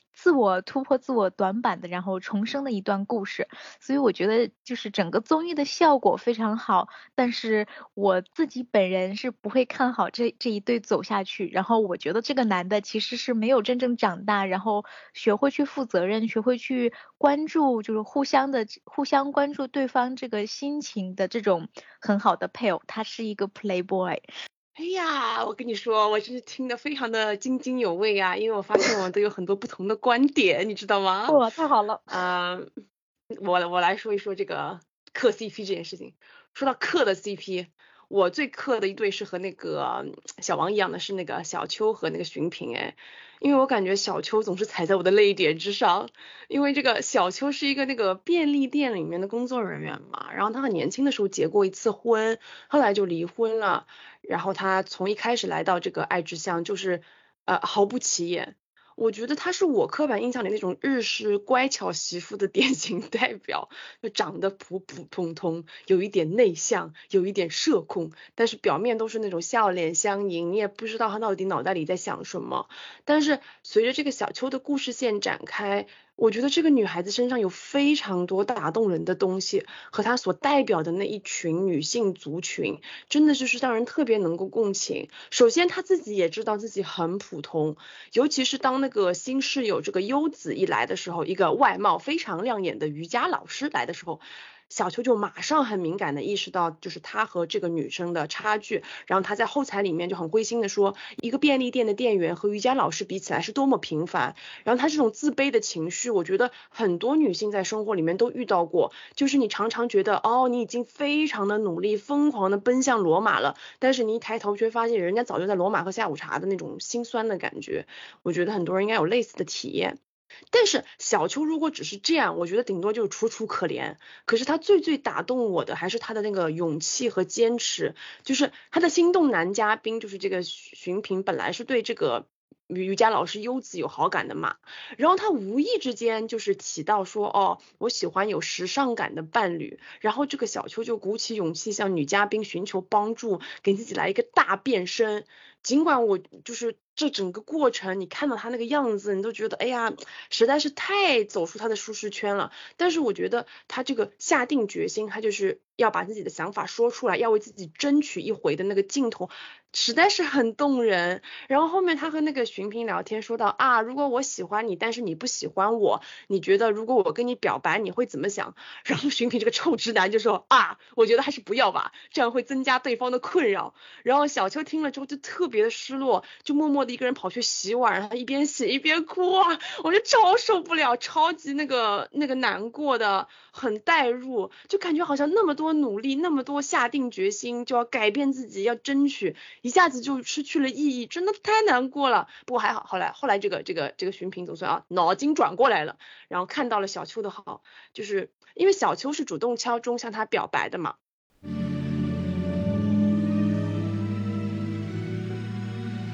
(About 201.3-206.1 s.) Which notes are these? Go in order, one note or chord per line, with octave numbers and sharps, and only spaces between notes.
F2 C#3 F#3 A3 D4 D5
D4 D5
G#2 E3 G#3
D#4 D#5
G#2 D#3 G3 A#3 E4 E5
A2 E3 G3 A#3 F#4 F#5